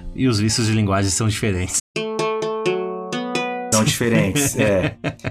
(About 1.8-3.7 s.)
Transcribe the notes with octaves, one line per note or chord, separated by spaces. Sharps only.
A3
A3
A3
F#3
B3
B4